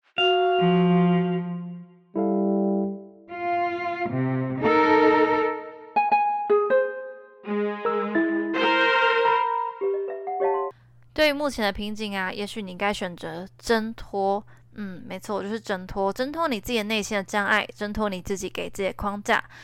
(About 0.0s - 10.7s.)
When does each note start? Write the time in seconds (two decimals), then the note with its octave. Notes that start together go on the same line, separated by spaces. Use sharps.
0.18 F#4 F5
0.59 F3
2.16 G3 E4 A4 F5
3.31 F4
4.10 C3
4.61 D#4 A4 A#4
5.96 G#5
6.12 G#5
6.50 G#4
6.70 C5
7.46 G#3
7.85 A#4 E6
8.15 E4 A6
8.54 A#4 C5
9.25 A#5 B5
9.81 G4 B4
9.94 D#5
10.08 B4 E5
10.27 F#5
10.40 G4 C#5 D#5 F5 A5
10.54 C6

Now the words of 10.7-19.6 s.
对于目前的瓶颈啊，也许你应该选择挣脱。嗯，没错，就是挣脱，挣脱你自己的内心的障碍，挣脱你自己给自己的框架，